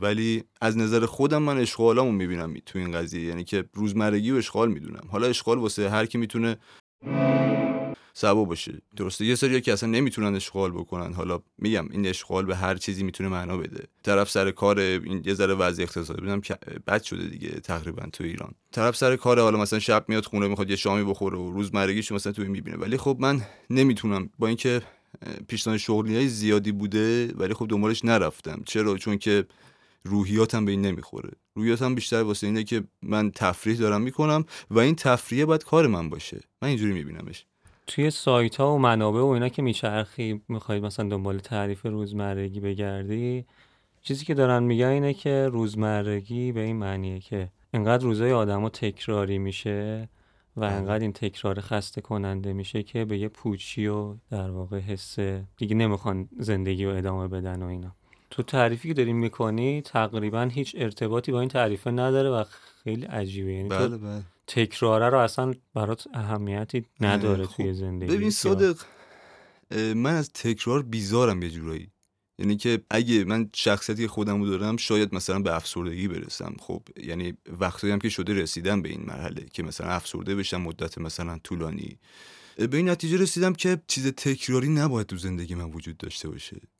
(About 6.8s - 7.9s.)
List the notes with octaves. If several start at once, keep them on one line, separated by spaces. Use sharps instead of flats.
C#3 E3 A3 C4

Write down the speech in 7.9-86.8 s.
سبا باشه. درسته یه سری که اصلا نمی‌تونن اشغال بکنن. حالا میگم این اشغال به هر چیزی می‌تونه معنا بده. طرف سر کار این یه ذره وضع اقتصادی. ببینم بد شده دیگه تقریبا تو ایران. طرف سر کار حالا مثلا شب میاد خونه می‌خواد یه شامی بخوره و روزمرگیش مثلا تو می‌بینه. ولی خب من نمی‌تونم با اینکه پیشنهاد شغلی های زیادی بوده ولی خب دنبالش نرفتم. چرا؟ چون که روحیاتم به این نمی‌خوره. روحیاتم بیشتر واسه اینه که من تفریح دارم می‌کنم و این تفریح باید کار من باشه. من اینجوری میبینمش. توی سایت ها و منابع و اینا که میچرخی می‌خواید مثلا دنبال تعریف روزمرگی بگردی چیزی که دارن میگن اینه که روزمرگی به این معنیه که انقدر روزای آدما تکراری میشه و بله. انقدر این تکرار خسته کننده میشه که به یه پوچی و در واقع حس دیگه نمی‌خوان زندگی رو ادامه بدن و اینا تو تعریفی که داری می‌کنی تقریبا هیچ ارتباطی با این تعریفه نداره و خیلی عجیبه. یعنی بله بله. تکراره رو اصلا برات اهمیتی نداره خب، توی زندگی. ببین صادق من از تکرار بیزارم یه جورایی. یعنی که اگه من شخصیتی خودم رو دارم شاید مثلا به افسردگی برسم. خب یعنی وقتی هم که شده رسیدم به این مرحله که مثلا افسرده بشم مدت مثلا طولانی. به این نتیجه رسیدم که چیز تکراری نباید تو زندگی من وجود داشته باشه.